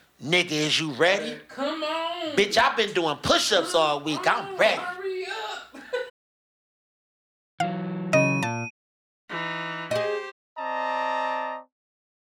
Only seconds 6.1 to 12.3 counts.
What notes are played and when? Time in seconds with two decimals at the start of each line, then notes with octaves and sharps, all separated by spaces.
7.60 E3 F#3 F5
8.13 C#3 D#5 D#7
8.43 A#2 A5
9.30 E3 D#4
9.91 G4 G#4 C5 D#5
10.58 C4 D5 D#5 A5 A#5